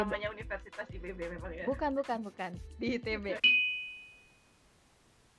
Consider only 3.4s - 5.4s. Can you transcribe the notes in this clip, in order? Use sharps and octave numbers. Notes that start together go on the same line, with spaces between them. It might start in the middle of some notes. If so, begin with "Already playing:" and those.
D#7 F#7